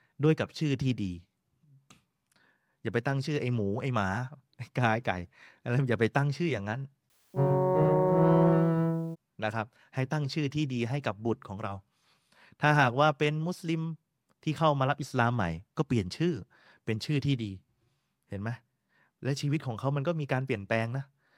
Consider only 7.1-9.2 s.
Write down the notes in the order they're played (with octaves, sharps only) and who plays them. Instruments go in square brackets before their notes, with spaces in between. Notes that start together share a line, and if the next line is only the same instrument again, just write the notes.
[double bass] C#3 [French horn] F#3
[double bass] D#3
E3